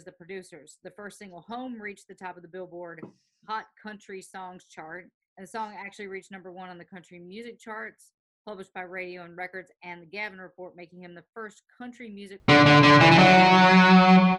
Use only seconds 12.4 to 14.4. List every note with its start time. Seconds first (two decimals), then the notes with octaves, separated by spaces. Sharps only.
12.49 D3
12.66 D3
12.83 D3
13.01 E3
13.11 E3
13.18 F#3